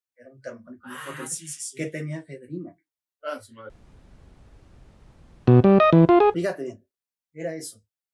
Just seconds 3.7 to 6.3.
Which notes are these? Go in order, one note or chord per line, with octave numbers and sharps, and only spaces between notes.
B2
G3
D#5
E3
F4
G#4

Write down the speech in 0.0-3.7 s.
era un termogénico muy Ah, sí, sí, sí. que tenía efedrina. Ah, su madre.